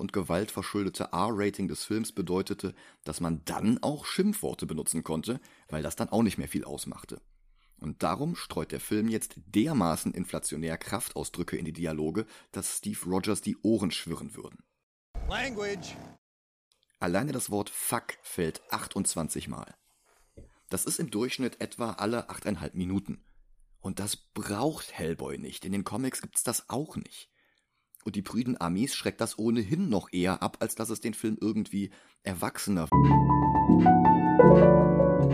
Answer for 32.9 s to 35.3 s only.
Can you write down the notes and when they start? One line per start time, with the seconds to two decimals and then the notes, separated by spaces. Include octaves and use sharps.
32.92 C#2 C#3 F3 A3 D4 B5
33.11 A5
33.29 B5
33.42 A5
33.55 A5
33.67 G#2 F3 B3
33.86 F#5
34.05 A5
34.39 D2 D3 F3 A3 B4
34.50 C#5
34.62 D5
34.81 D5
34.99 C#5
35.18 C#3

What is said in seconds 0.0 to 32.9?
und Gewalt verschuldete R-Rating des Films bedeutete, dass man dann auch Schimpfworte benutzen konnte, weil das dann auch nicht mehr viel ausmachte. Und darum streut der Film jetzt dermaßen inflationär Kraftausdrücke in die Dialoge, dass Steve Rogers die Ohren schwirren würden. Language. Alleine das Wort Fuck fällt 28 Mal. Das ist im Durchschnitt etwa alle 8,5 Minuten. Und das braucht Hellboy nicht. In den Comics gibt's das auch nicht. Und die prüden Amis schreckt das ohnehin noch eher ab, als dass es den Film irgendwie erwachsener